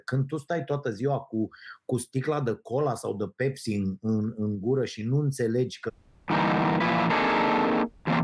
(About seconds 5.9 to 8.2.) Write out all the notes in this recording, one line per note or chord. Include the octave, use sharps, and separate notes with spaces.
G2 D3 E3 A#3 D#4
A#2 E3 F3 E4 B4
A#3 C4 D4 D#4 G#4 A4
E2 C3 E3 A#3 C4 F4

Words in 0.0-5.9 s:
Când tu stai toată ziua cu, cu sticla de cola sau de Pepsi în, în, în gură și nu înțelegi că